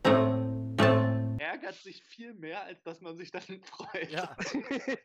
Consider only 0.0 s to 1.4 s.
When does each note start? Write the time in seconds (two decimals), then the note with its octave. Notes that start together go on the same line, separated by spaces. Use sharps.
0.05 A2 A3 C4 A#5
0.78 A2 A3 C4 A5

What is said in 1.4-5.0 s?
ärgert sich viel mehr, als dass man sich dann freut. Ja.